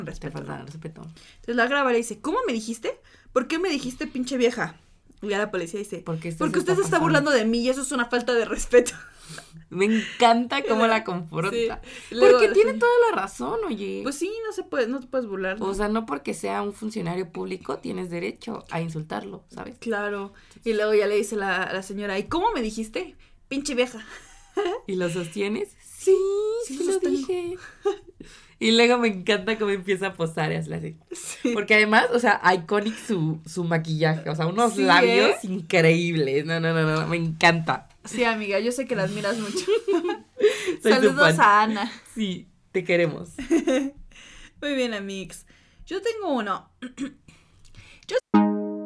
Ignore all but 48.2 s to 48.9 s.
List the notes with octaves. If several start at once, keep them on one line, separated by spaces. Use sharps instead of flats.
G#3 D#4